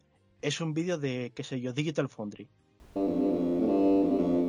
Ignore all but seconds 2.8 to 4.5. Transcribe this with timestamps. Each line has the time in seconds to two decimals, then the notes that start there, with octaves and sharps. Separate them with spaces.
2.95 G2
3.07 F2
3.19 G2
3.31 F2
3.60 A2
3.67 G2
4.03 F2
4.10 G2
4.18 F2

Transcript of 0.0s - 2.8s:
es un vídeo de, qué sé yo, Digital Foundry,